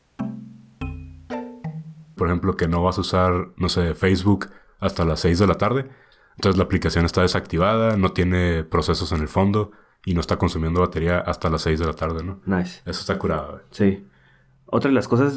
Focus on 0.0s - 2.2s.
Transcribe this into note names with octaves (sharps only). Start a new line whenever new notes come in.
C3 G3 A3 C4
G#1 E2 D3 C4 D#7
B3 A4 A#4 C5 D5 A5
D#3 E3